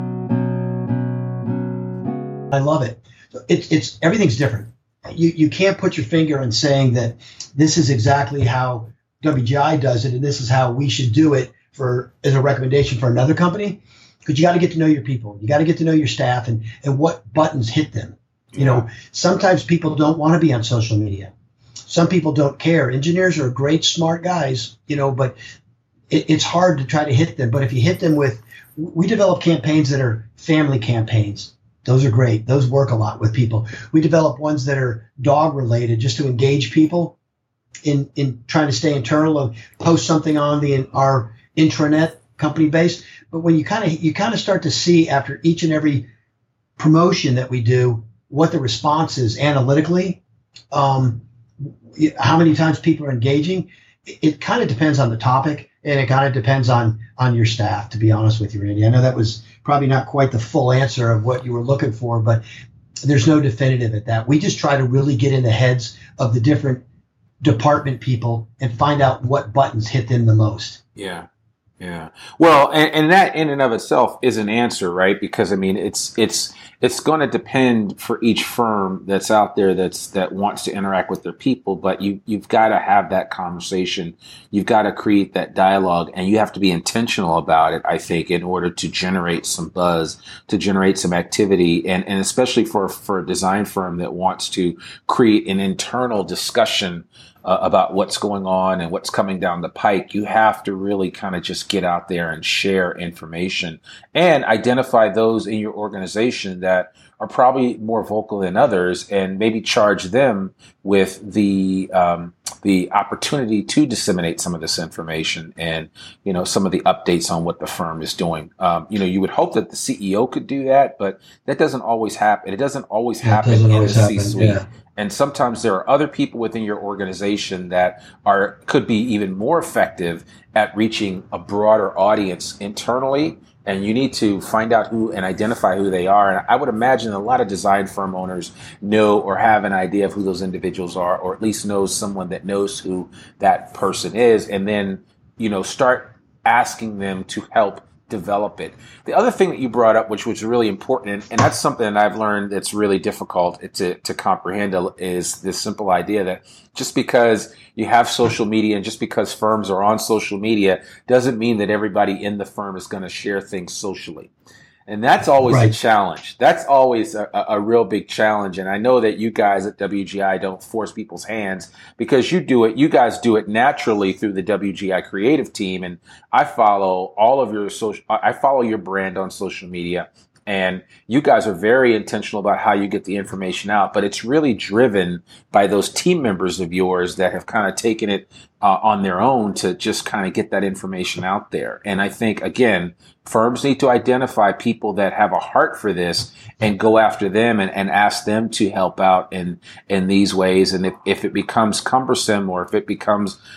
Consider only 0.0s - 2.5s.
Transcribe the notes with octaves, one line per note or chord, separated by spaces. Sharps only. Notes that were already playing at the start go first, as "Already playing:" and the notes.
Already playing: B2 F#3 C#4
B2 F#3 C#4
B2 F#3 C#4
B2 F#3 C#4
C#3 G#3 B3 F#4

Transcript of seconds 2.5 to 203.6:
I love it. So it's, it's everything's different. You, you can't put your finger on saying that this is exactly how WGI does it and this is how we should do it for as a recommendation for another company because you got to get to know your people. You got to get to know your staff and, and what buttons hit them you know, sometimes people don't want to be on social media. Some people don't care. Engineers are great, smart guys, you know, but it, it's hard to try to hit them. But if you hit them with, we develop campaigns that are family campaigns. Those are great. Those work a lot with people. We develop ones that are dog related just to engage people in, in trying to stay internal and post something on the our intranet company base. But when you kind of you kind of start to see after each and every promotion that we do what the response is analytically, um, how many times people are engaging. It, it kind of depends on the topic, and it kind of depends on on your staff. To be honest with you, Randy, I know that was probably not quite the full answer of what you were looking for, but there's no definitive at that. We just try to really get in the heads of the different department people and find out what buttons hit them the most. Yeah. Yeah. Well, and, and, that in and of itself is an answer, right? Because I mean, it's it's it's going to depend for each firm that's out there that's that wants to interact with their people. But you you've got to have that conversation. You've got to create that dialogue, and you have to be intentional about it. I think in order to generate some buzz, to generate some activity, and and especially for for a design firm that wants to create an internal discussion uh, about what's going on and what's coming down the pike, you have to really kind of just get out there and share information and identify those in your organization that are probably more vocal than others and maybe charge them with the um, the opportunity to disseminate some of this information and you know some of the updates on what the firm is doing um, you know you would hope that the ceo could do that but that doesn't always happen it doesn't always happen doesn't in always the c-suite yeah. And sometimes there are other people within your organization that are could be even more effective at reaching a broader audience internally and you need to find out who and identify who they are. And I would imagine a lot of design firm owners know or have an idea of who those individuals are, or at least knows someone that knows who that person is, and then you know start asking them to help develop it. The other thing that you brought up, which was really important, and, that's something that I've learned that's really difficult to, to comprehend, uh, is this simple idea that just because you have social media and just because firms are on social media doesn't mean that everybody in the firm is going to share things socially. And that's always right. a challenge. That's always a, a, real big challenge. And I know that you guys at WGI don't force people's hands because you do it. You guys do it naturally through the WGI creative team. And I follow all of your social, I follow your brand on social media. And you guys are very intentional about how you get the information out, but it's really driven by those team members of yours that have kind of taken it uh, on their own to just kind of get that information out there. And I think, again, firms need to identify people that have a heart for this and go after them and, and ask them to help out in, in these ways. And if, if it becomes cumbersome or if it becomes